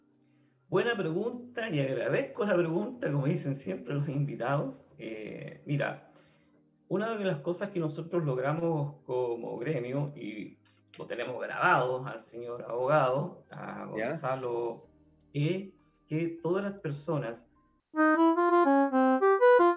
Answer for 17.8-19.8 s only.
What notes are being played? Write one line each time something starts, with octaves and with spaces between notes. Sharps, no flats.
D#4
E4
F4
F4
C#4
C4
G4
B4
F4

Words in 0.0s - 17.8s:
Buena pregunta y agradezco la pregunta, como dicen siempre los invitados. Eh, mira, una de las cosas que nosotros logramos como gremio, y lo tenemos grabado al señor abogado, a Gonzalo es que todas las personas